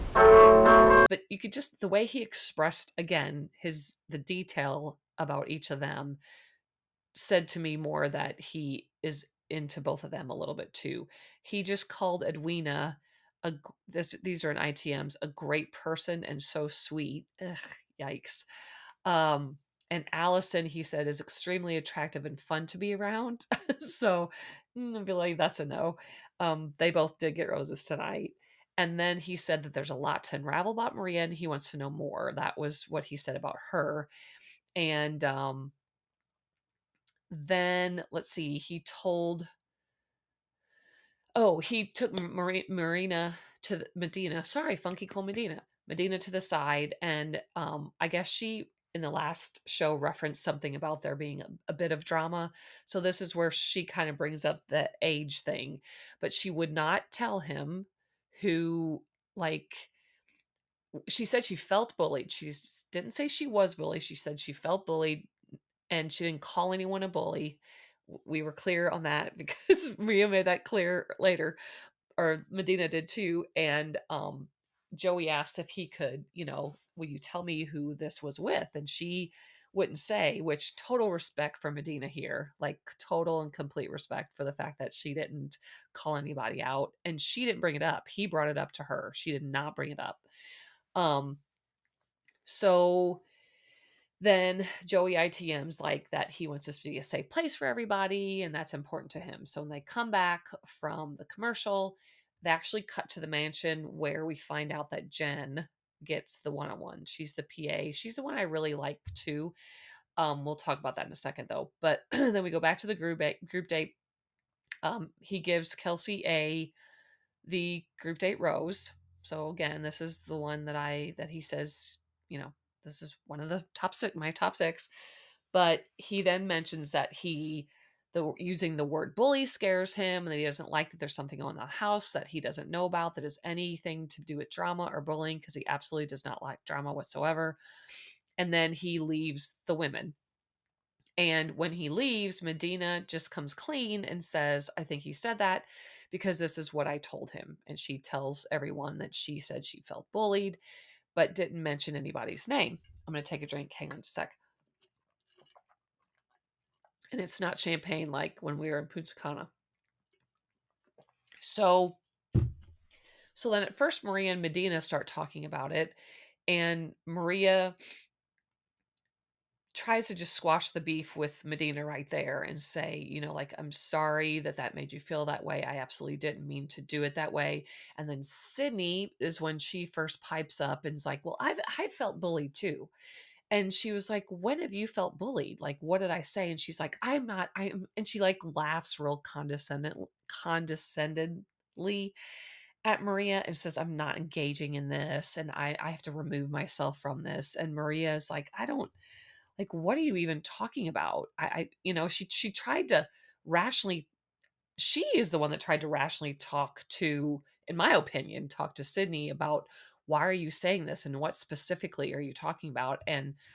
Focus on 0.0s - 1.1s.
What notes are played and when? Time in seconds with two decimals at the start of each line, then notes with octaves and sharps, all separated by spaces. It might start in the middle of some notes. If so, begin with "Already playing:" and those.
0.15 A2 F#3 A3 C5
0.41 C5
0.65 B2 F#3 A3 C5
0.90 C5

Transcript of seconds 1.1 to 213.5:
but you could just the way he expressed again his the detail about each of them said to me more that he is into both of them a little bit too. He just called Edwina a this these are in ITMs a great person and so sweet. Ugh, yikes. Um, and Allison, he said, is extremely attractive and fun to be around. so mm, I feel like that's a no. Um, they both did get roses tonight. And then he said that there's a lot to unravel about Maria and he wants to know more. That was what he said about her. And um, then let's see, he told Oh, he took Marina to Madina. Sorry, Funky Cold Medina. Madina to the side, and um, I guess she in the last show referenced something about there being a, a, bit of drama. So this is where she kind of brings up the age thing, but she would not tell him who like she said she felt bullied. She didn't say she was bullied. She said she felt bullied and she didn't call anyone a bully. We were clear on that because Maria made that clear later or Madina did too and um Joey asked if he could, you know, will you tell me who this was with? And she wouldn't say, which total respect for Madina here, like total and complete respect for the fact that she didn't call anybody out and she didn't bring it up. He brought it up to her. She did not bring it up. Um, so then Joey ITM's like that he wants this to be a safe place for everybody and that's important to him. So when they come back from the commercial, they actually cut to the mansion where we find out that Jen gets the one on one. She's the PA. She's the one I really like too. Um, we'll talk about that in a second though. But then we go back to the group group date. Um, he gives Kelsey a the group date rose. So again, this is the one that I that he says, you know, this is one of the top six, my top six. But he then mentions that he the using the word bully scares him and he doesn't like that there's something on the house that he doesn't know about that has anything to do with drama or bullying because he absolutely does not like drama whatsoever. And then he leaves the women. And when he leaves madina just comes clean and says i think he said that because this is what i told him. And she tells everyone that she said she felt bullied but didn't mention anybody's name. I'm going to take a drink. Hang on a sec and it's not champagne like when we were in Punta Cana. So, so then at first, Maria and Madina start talking about it, and Maria tries to just squash the beef with Madina right there and say, you know, like, I'm sorry that that made you feel that way. I absolutely didn't mean to do it that way. And then Sydney is when she first pipes up and is like, well, I've, I felt bullied too. And she was like, When have you felt bullied? Like, what did I say? And she's like, I'm not, I'm, and she like laughs real condescendent, condescendingly at Maria and says, I'm not engaging in this and I, I have to remove myself from this. And Maria is like, I don't, like, what are you even talking about? I, I you know, she, she tried to rationally, she is the one that tried to rationally talk to, in my opinion, talk to Sydney about why are you saying this and what specifically are you talking about? And